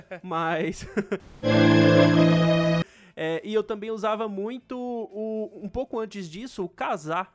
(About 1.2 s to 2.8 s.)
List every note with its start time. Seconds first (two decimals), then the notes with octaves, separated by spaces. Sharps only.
1.42 A2 E3 D4 C5 G#6
2.11 E3 D#5